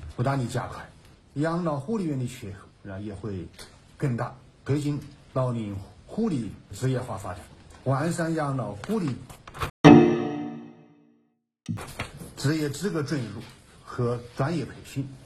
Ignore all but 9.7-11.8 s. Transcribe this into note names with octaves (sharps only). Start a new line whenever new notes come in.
A#2 D3 D#3